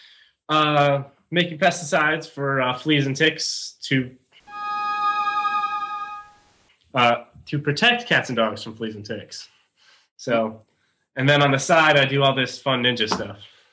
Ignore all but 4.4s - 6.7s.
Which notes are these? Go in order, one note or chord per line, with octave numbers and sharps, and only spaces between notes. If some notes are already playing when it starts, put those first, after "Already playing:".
G#5 D#6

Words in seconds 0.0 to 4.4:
uh, making pesticides for uh, fleas and ticks to